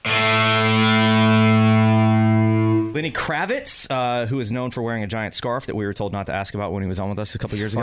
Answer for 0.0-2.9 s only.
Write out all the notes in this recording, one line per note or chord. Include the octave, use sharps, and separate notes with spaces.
A2 A3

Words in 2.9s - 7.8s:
Lenny Kravitz, uh, who is known for wearing a giant scarf that we were told not to ask about when he was on with us a couple years ago.